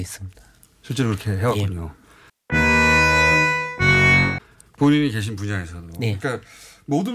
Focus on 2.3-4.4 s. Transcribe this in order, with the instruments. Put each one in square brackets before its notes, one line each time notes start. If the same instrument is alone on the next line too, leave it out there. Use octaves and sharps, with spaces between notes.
[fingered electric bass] D#2 [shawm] B4
[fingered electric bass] F#1 [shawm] F#4